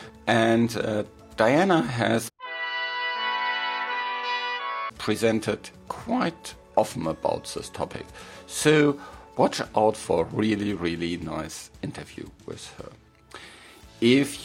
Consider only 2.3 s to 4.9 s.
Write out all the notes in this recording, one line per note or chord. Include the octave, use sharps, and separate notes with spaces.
A3 E4 G4 B4 B5
A3 C#4 F#4
B3 D4 G4 B4 B5
B4 B5
A3 D4 C#5 C#6